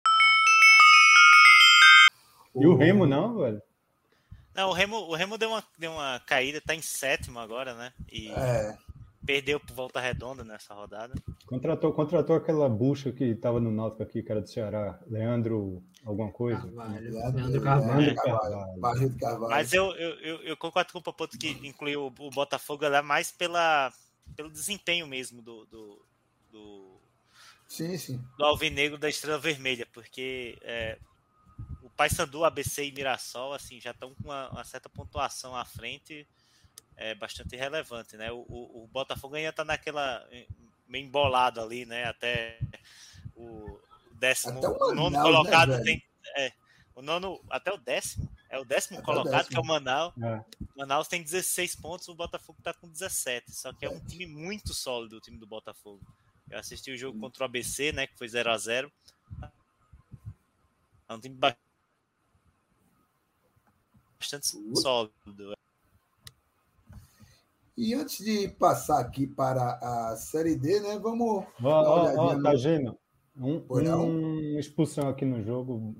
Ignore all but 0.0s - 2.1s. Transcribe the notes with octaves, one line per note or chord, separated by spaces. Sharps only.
E6
C#7
E7
C#7
D#6
D#7
F6
C#7
C7
G7
G6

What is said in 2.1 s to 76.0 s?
E o Remo não, velho? Não, o Remo, o Remo deu, uma, deu uma caída, tá em sétimo agora, né? E É, perdeu por volta redonda nessa rodada. Contratou, contratou aquela bucha que estava no Náutico aqui, que era do Ceará. Leandro, alguma coisa. Carvalho. Leandro, Leandro Carvalho. Leandro Carvalho. Carvalho. Carvalho. Mas eu, eu, eu, eu concordo com o Papoto que incluiu o, o Botafogo lá mais pela, pelo desempenho mesmo do, do, do, Sim, sim. do Alvinegro da Estrela Vermelha, porque é, Paysandu, ABC e Mirassol assim, já estão com uma, uma certa pontuação à frente é, bastante relevante, né? O, o, o Botafogo ainda está naquela meio embolado ali, né? Até o décimo, Até o o nono Manaus, né, colocado velho? tem é, o nono até o décimo é o décimo Até o colocado décimo. que é o Manaus. É. Manaus tem 16 pontos, o Botafogo tá com 17. Só que é um time muito sólido o time do Botafogo. Eu assisti o jogo contra o ABC, né? Que foi 0 a 0 É um time ba- bastante sólido. E antes de passar aqui para a Série D, né? Vamos. Ó, ó, ó, no- Tagino. Um, um expulsão aqui no jogo.